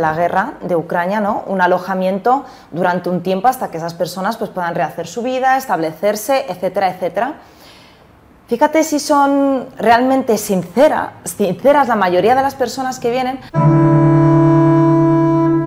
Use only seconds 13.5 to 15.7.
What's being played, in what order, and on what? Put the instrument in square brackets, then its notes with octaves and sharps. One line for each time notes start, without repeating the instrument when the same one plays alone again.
[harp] D3 D#3 A3 [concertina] E4